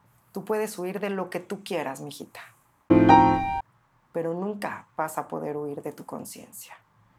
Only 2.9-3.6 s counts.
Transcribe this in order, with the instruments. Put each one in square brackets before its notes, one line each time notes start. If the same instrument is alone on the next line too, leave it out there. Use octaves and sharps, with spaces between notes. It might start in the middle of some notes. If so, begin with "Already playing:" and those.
Already playing: [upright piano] A2 F3 C4 D#4
G5 A#5